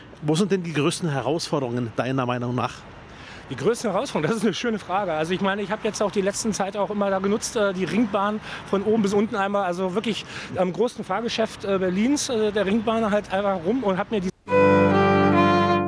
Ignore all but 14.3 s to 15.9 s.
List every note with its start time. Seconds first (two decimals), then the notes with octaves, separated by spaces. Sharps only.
14.50 G2 D3 F3 B4
14.92 G4
15.34 F4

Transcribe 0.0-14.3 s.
Wo sind denn die größten Herausforderungen deiner Meinung nach? Die größte Herausforderung, das ist eine schöne Frage. Also ich meine, ich habe jetzt auch die letzten Zeit auch immer da genutzt, äh, die Ringbahn von oben bis unten einmal, also wirklich am größten Fahrgeschäft äh, Berlins, äh, der Ringbahn halt einfach rum und habe mir die